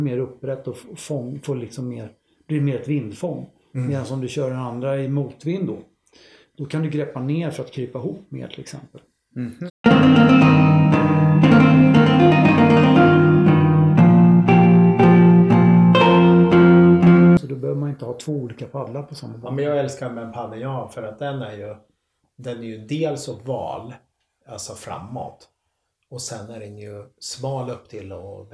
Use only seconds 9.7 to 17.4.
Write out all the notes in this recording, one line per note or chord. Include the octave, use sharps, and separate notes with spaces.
A#3
G2 D#3 C4
C4
A#3
C4
G2 D#3 D#4
G2 D#3
G2 D#3 C4
A#3
C4
G2 D#3 A#3
C4
F4
D#4
G2 D#3 D#4
A#3
A#3
D#4
C4
G2 D#3 F4
G2 D#3
A#2 F3
A#2 F3 G4
A#2 F3 G4
A#2 F3
C5
F2 F3 A#4
F2 F3
F2 F3